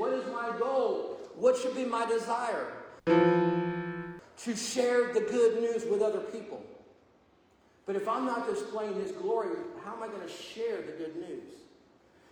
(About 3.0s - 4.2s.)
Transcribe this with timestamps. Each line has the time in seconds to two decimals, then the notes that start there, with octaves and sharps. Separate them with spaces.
3.07 E3 F3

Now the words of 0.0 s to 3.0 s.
What is my goal? What should be my desire?